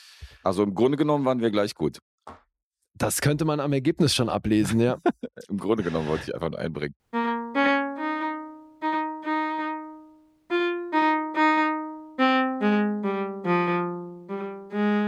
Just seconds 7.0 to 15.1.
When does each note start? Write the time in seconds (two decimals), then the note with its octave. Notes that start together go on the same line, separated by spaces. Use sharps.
7.14 A#3
7.56 C#4
7.98 D#4
8.82 D#4
9.24 D#4
10.51 F4
10.93 D#4
11.35 D#4
12.19 C4
12.61 G#3
13.04 G3
13.45 F3
14.29 G3
14.72 G#3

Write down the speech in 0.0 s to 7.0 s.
Also im Grunde genommen waren wir gleich gut. Das könnte man am Ergebnis schon ablesen, ja. Im Grunde genommen wollte ich einfach nur einbringen.